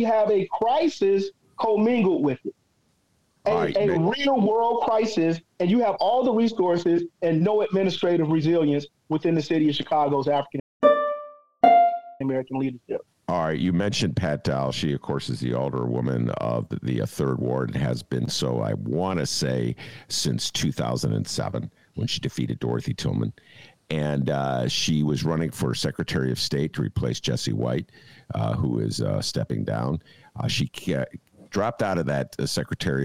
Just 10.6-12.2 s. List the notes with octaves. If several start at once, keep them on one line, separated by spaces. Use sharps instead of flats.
D5
F5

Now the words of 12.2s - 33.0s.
American leadership. All right, you mentioned Pat Dowell. She, of course, is the alderwoman of the, the uh, third ward and has been so, I want to say, since 2007 when she defeated Dorothy Tillman. And uh, she was running for Secretary of State to replace Jesse White, uh, who is uh, stepping down. Uh, she dropped out of that uh, Secretary